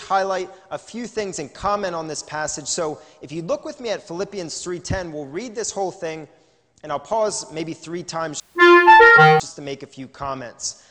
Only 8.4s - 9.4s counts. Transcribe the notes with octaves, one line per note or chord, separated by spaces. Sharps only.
F4
A5
A#4
D#3